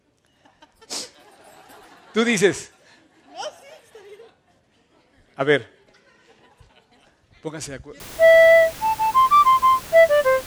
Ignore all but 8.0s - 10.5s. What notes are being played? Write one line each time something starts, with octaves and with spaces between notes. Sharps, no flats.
E5
A5
A5
C6
D6
C6
C6
E5
D5
C5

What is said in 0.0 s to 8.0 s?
Tú dices. A ver. Pónganse de acuerdo.